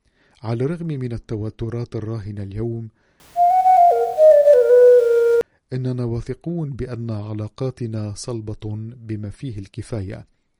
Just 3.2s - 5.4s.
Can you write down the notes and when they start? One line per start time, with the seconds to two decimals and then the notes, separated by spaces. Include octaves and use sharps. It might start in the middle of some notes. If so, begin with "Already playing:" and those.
3.37 F5
3.50 F#5
3.64 F#5
3.77 F5
3.91 A#4
4.17 D#5
4.31 D5
4.44 D5
4.53 B4
4.61 A#4
4.69 B4
4.99 A#4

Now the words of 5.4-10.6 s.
إننا واثقون بأن علاقاتنا صلبة بما فيه الكفاية